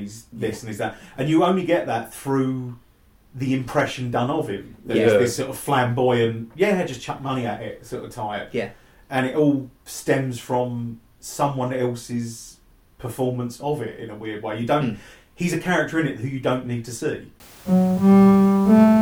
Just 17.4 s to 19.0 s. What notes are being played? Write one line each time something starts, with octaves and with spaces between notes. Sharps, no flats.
F#3
G3
A3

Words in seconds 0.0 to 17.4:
he's this and he's that. And you only get that through the impression done of him. That Yeah. this sort of flamboyant, yeah, just chuck money at it sort of type. yeah, And it all stems from someone else's performance of it in a weird way. You don't, Mm. He's a character in it who you don't need to see.